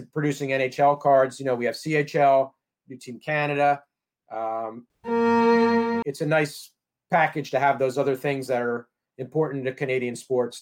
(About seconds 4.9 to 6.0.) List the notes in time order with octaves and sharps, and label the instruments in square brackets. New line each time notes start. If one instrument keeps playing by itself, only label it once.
[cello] A#3 A#4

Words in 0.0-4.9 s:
producing NHL cards, you know, we have CHL, New Team Canada. Um,